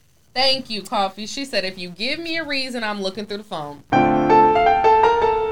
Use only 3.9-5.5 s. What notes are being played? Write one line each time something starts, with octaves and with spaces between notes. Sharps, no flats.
D3 A3 C4 F4 G5
A4 A5
F5
G5
A4 A5
A#4 A#5
A4 A5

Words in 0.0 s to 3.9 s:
Thank you, Coffee. She said, if you give me a reason, I'm looking through the phone.